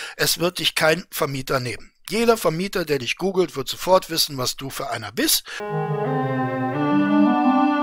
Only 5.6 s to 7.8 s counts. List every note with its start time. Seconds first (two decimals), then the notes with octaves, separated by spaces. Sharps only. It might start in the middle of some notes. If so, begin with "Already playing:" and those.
Already playing: G#3
5.70 D#3
5.87 D3
6.05 D3 C4
6.23 C3
6.40 B2
6.57 B2
6.74 D3 D4
6.92 G3
7.09 G#3 D4
7.27 B3
7.44 C4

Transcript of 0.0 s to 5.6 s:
es wird dich kein Vermieter nehmen. Jeder Vermieter, der dich googelt, wird sofort wissen, was du für einer bist